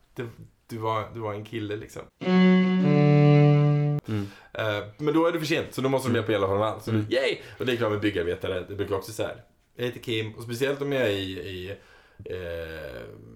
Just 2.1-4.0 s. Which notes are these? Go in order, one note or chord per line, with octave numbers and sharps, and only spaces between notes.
F#3
D3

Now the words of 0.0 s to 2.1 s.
Det, du, var, du var en kille liksom.